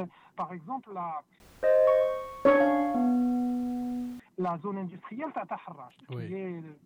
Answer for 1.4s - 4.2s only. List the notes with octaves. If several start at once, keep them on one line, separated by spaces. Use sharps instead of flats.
C5 D#5
C#6
C#4 D4 C#5 C#6
F5
B3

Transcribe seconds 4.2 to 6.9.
la zone industrielle, Taharrach, oui. qui est